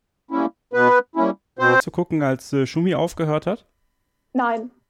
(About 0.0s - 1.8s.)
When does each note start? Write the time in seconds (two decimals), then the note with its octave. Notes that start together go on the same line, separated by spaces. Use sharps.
0.31 G3 A#3 C#4 E4
0.73 B2 B3 B4
1.16 G3 A#3 C#4 E4
1.59 B2 C4 C5